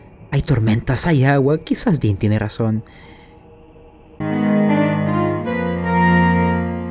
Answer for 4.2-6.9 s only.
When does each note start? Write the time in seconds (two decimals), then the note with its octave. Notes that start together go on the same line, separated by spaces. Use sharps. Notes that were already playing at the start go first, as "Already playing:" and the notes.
Already playing: G#2 D#3 G#3
4.30 B3
4.69 D4
5.07 F4
5.45 F2 F3 A#3 B4
5.85 A#4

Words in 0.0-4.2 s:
Hay tormentas, hay agua, quizás Dean tiene razón.